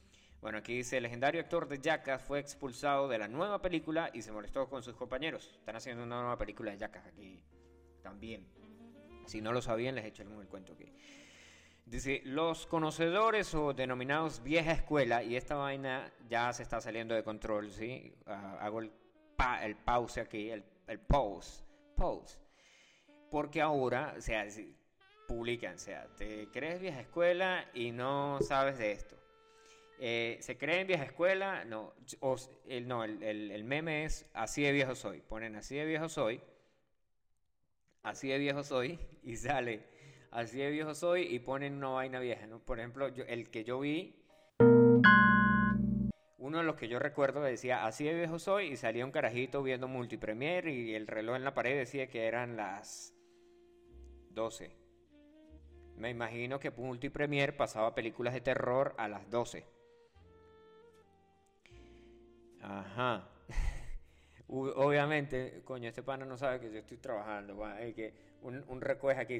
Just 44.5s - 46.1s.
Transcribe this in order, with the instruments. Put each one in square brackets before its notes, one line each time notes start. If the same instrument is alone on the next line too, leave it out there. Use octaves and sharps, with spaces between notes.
[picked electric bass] B2 A3 B3 [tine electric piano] A#4
[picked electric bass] B1 G3 A3 [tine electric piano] C6 F#6 G#6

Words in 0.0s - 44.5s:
Bueno, aquí dice: el legendario actor de Jackass fue expulsado de la nueva película y se molestó con sus compañeros. Están haciendo una nueva película de Jackass aquí también. Si no lo sabían, les echo el cuento aquí. Dice, los conocedores o denominados vieja escuela, y esta vaina ya se está saliendo de control, ¿sí? Ah, hago el, pa- el pause aquí, el, el pause, pause. Porque ahora, o sea, publican, o sea, te crees vieja escuela y no sabes de esto. Eh, se creen vieja escuela, no, o, el, no el, el- meme es así de viejo soy. Ponen así de viejo soy, así de viejo soy, y sale así de viejo soy y ponen una vaina vieja, ¿no? Por ejemplo, el que yo vi,